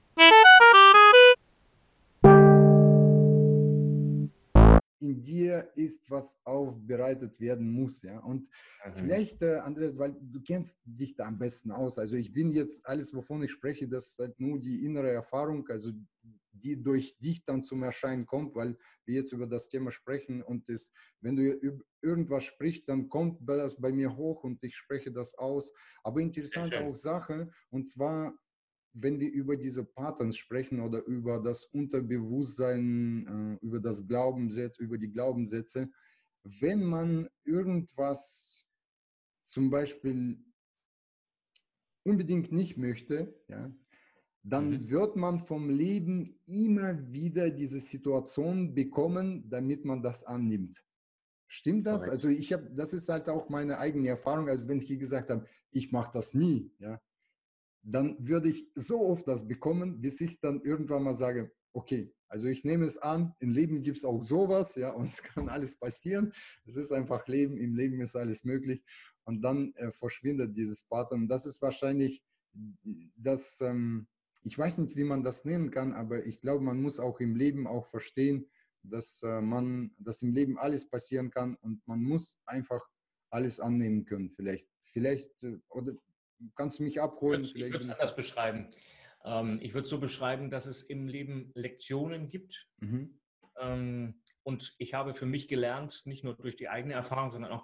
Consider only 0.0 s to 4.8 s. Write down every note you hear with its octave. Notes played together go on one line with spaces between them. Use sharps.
E4
A4
F#5
A#4
G4
G#4
B4
D3 G#3 G4
A1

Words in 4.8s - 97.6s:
in dir ist, was aufbereitet werden muss. Ja? Und mhm. vielleicht, äh, Andreas, weil du kennst dich da am besten aus. Also ich bin jetzt, alles, wovon ich spreche, das ist halt nur die innere Erfahrung, also die durch dich dann zum Erscheinen kommt, weil wir jetzt über das Thema sprechen und das, wenn du irgendwas sprichst, dann kommt das bei mir hoch und ich spreche das aus. Aber interessant auch Sache, und zwar wenn wir über diese Patterns sprechen oder über das Unterbewusstsein, äh, über das Glaubenssatz, über die Glaubenssätze, wenn man irgendwas zum Beispiel unbedingt nicht möchte, ja, dann mhm. wird man vom Leben immer wieder diese Situation bekommen, damit man das annimmt. Stimmt das? Correct. Also ich habe, das ist halt auch meine eigene Erfahrung. Also wenn ich gesagt habe, ich mache das nie, ja, dann würde ich so oft das bekommen, bis ich dann irgendwann mal sage, okay, also ich nehme es an, im Leben gibt es auch sowas, ja, und es kann alles passieren. Es ist einfach Leben, im Leben ist alles möglich. Und dann äh, verschwindet dieses Pattern. Das ist wahrscheinlich das, ähm, ich weiß nicht, wie man das nennen kann, aber ich glaube, man muss auch im Leben auch verstehen, dass äh, man, dass im Leben alles passieren kann und man muss einfach alles annehmen können. Vielleicht, vielleicht, äh, oder Kannst du mich abholen? Ich würde es anders beschreiben. Ähm, ich würde so beschreiben, dass es im Leben Lektionen gibt. Mhm. Ähm, und ich habe für mich gelernt, nicht nur durch die eigene Erfahrung, sondern auch